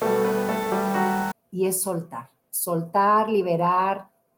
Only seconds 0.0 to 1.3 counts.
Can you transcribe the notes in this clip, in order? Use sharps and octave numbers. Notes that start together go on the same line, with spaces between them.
B2 G3 A3 A4
B3 B4
A3 A4
G3 G4
F#3 F#4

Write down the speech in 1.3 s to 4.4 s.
y es soltar. Soltar, liberar,